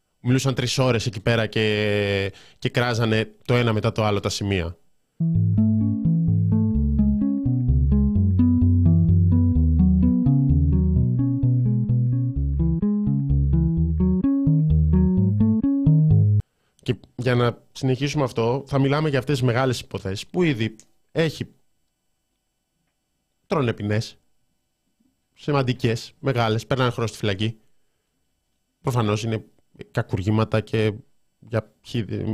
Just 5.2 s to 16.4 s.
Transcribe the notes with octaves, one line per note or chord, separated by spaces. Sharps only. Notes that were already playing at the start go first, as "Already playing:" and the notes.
Already playing: E3
G#2
A3
C#4
E3
G#2
A3
C#2
G#3
C#4
B2
C#2
G#3
F#2
B3
F#2
E3
F#2
B3
D#2
F#3
B3
C#3
D#2
F#3
B2
C#4
B2
G#3
B2
C#4
C#2
E3
G#3
C#3
C#2
E3
D#2
F#3
C#4
D#3
D#2
F#3
G#2
A3
C#4
D#3
G#2